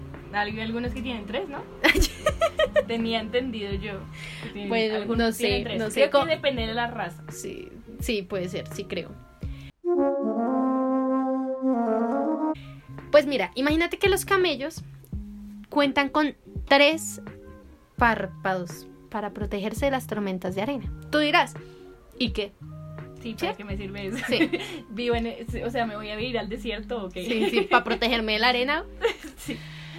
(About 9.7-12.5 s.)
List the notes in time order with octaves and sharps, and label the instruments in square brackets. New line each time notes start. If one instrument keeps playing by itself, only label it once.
[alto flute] F4
C#4
A3
A#3
C4
C4
A#3
A3
A#3
C#4
D#4
D#4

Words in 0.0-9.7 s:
Hay algunos que tienen tres, ¿no? Tenía entendido yo. tienen- Bueno, algunos no sé, tienen tres. no sé Creo cómo- que depende de la raza. Sí, sí, puede ser, sí creo.